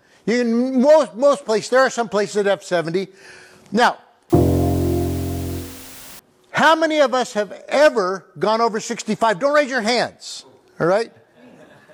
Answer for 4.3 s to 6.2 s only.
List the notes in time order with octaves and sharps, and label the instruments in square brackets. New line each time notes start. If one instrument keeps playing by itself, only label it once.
[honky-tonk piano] F1 F4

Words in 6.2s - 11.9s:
how many of us have ever gone over 65? Don't raise your hands. All right?